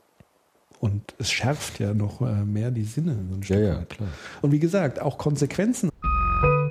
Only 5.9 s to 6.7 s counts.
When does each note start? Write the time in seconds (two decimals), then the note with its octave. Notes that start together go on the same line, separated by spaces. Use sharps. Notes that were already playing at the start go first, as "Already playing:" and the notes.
6.04 F1 C2 D#6
6.43 D3 B4 D#7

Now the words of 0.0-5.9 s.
Und es schärft ja noch äh, mehr die Sinne. So ein Ja, Stück ja, klar. Und wie gesagt, auch Konsequenzen